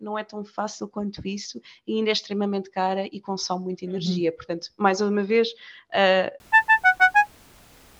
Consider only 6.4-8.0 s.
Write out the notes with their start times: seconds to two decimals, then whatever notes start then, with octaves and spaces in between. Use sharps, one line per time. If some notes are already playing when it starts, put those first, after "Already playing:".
6.53 A5
6.69 A5
6.85 F#5
7.01 F#5
7.15 G#5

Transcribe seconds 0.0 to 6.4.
não é tão fácil quanto isso e ainda é extremamente cara e consome muita uhum. energia. Uhum. Portanto, mais uma vez, uh,